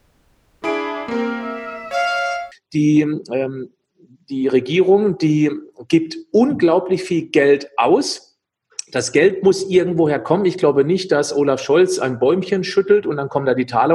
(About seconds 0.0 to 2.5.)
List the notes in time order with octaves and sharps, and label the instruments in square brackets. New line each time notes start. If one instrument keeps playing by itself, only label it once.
[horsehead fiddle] D4 [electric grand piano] E4 G#4 D7
[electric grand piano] A#3 A#4 [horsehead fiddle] C4 G4
[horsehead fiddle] E5
[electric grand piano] C#5 [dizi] F5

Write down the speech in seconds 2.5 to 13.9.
Die, ähm, die Regierung, die gibt unglaublich viel Geld aus das Geld muss irgendwoher kommen. Ich glaube nicht, dass Olaf Scholz ein Bäumchen schüttelt und dann kommen da die Taler